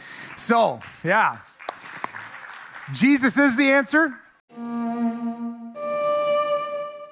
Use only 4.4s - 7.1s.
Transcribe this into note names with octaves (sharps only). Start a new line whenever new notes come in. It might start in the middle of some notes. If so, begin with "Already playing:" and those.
A#3
D5